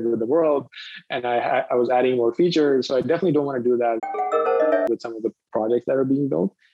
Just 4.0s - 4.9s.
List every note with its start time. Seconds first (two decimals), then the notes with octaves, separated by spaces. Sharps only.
4.03 G5
4.14 G#4 F#5
4.32 G#4 A#4 D#5 E6
4.45 A#4 C5 F#5 A5
4.60 D4 D#5
4.72 C#5 E5 G#5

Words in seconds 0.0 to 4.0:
with the world, and I I was adding more features, so I definitely don't want to do that